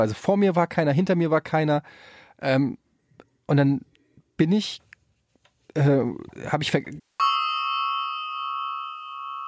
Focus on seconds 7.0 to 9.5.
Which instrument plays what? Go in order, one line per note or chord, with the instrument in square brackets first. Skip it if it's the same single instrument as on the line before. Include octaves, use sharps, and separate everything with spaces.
[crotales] C#6 D#6 E6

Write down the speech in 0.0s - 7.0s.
Also vor mir war keiner, hinter mir war keiner. Ähm, und dann bin ich, äh, habe ich ver